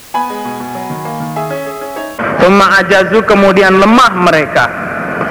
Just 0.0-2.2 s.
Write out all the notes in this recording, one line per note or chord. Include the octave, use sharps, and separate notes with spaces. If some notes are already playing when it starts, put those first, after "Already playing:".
B3 G#5 B5
G#3
B2
B2
F#3
D#3
A#3
D#3
G#4 E5 G#5
C#4
G#4
C#4
D#4 C#5 E5